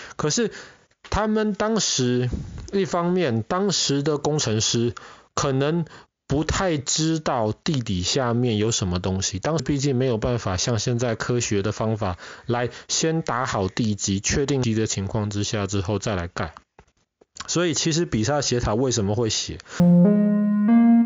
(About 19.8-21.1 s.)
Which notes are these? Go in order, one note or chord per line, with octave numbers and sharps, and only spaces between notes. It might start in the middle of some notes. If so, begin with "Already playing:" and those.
Already playing: F3
G#3
A#3